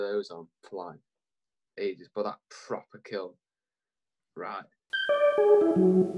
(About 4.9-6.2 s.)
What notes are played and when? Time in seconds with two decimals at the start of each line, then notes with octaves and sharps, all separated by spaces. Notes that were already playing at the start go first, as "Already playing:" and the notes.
4.93 G6
5.09 D5
5.38 G#4
5.61 E4
5.76 F#3